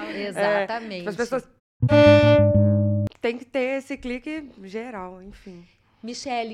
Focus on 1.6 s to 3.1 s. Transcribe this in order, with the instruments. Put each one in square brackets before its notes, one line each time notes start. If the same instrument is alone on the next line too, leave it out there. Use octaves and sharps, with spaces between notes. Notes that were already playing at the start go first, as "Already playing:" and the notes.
[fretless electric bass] B2
[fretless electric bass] A2 [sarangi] D4
[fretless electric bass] G#2
A2
G#2
G#2